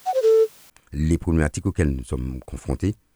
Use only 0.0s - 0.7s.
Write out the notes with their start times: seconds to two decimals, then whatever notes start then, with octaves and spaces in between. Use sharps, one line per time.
0.06 F#5
0.14 C5
0.22 A4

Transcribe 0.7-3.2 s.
les problématiques auxquelles nous sommes confrontés,